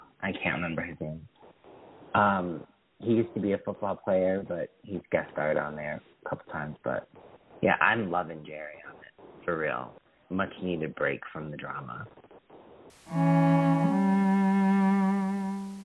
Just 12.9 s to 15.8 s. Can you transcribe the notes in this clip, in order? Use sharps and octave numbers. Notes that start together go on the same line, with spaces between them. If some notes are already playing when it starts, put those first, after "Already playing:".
E3 C#4
G3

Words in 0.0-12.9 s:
I can't remember his name. Um, he used to be a football player, but he's guest starred on there a couple times. But yeah, I'm loving Jerry on it for real. Much needed break from the drama.